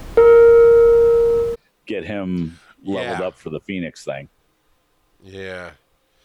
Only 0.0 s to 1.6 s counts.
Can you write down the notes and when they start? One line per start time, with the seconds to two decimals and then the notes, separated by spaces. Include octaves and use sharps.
0.17 A#4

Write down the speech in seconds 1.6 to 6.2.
get him leveled Yeah. up for the Phoenix thing. Yeah.